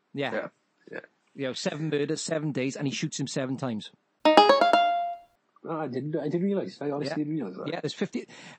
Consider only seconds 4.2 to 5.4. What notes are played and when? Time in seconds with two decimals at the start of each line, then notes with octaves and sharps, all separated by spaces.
4.25 D#4
4.37 G#4
4.49 C#5
4.61 F5
4.73 F5